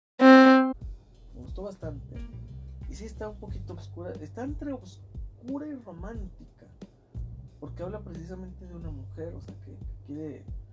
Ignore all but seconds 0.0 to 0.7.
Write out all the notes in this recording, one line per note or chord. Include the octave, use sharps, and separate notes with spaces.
C4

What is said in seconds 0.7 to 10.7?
me gustó bastante. Y sí está un poquito oscura. Está entre oscura y romántica. Porque habla precisamente de una mujer, o sea, que, quiere